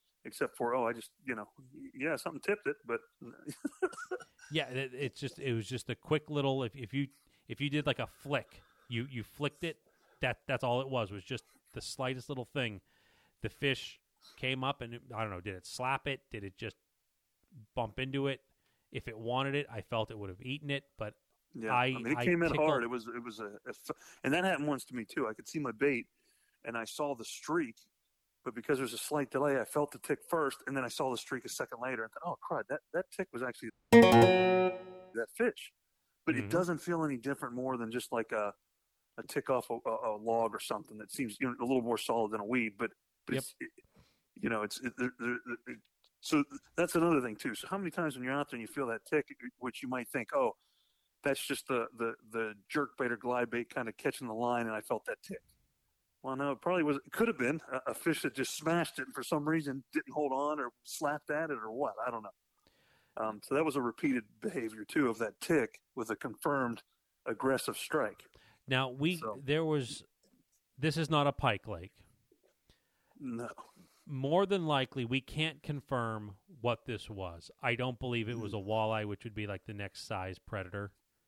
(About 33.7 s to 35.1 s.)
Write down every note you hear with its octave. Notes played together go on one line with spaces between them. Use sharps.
A#3
F#3
A#2
F#3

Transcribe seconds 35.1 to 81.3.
that fish. But mm-hmm. it doesn't feel any different more than just like a a tick off a, a, log or something that seems you know, a little more solid than a weed, but, but yep. it's, it, you know, it's, it, it, so that's another thing too. So how many times when you're out there and you feel that tick, which you might think, oh, that's just the, the, the jerk bait or glide bait kind of catching the line and I felt that tick. Well, no, it probably was. It could have been a, a fish that just smashed it and for some reason didn't hold on or slapped at it or what. I don't know. Um, so that was a repeated behavior too of that tick with a confirmed aggressive strike. Now we so. there was this is not a pike lake. No. More than likely, we can't confirm what this was. I don't believe it was a mm-hmm. walleye, which would be like the next size predator